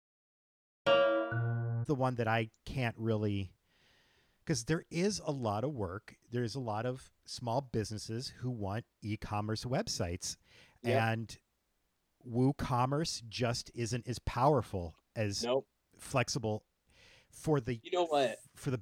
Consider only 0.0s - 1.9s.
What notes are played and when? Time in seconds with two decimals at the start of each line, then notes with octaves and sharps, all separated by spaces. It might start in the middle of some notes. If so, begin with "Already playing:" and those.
0.86 A#3 E4 C#5
1.32 A#2 F#6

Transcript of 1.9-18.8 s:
the one that I can't really because there is a lot of work. There's a lot of small businesses who want e-commerce websites, yep. and WooCommerce just isn't as powerful as nope. flexible for the you know what for the